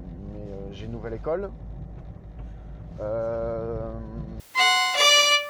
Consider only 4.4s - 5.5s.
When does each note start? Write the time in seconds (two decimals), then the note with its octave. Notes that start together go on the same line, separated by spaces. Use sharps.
4.55 F#5 C6
4.96 D5 D6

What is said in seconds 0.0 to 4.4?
mais euh, j'ai nouvelle école. Euh,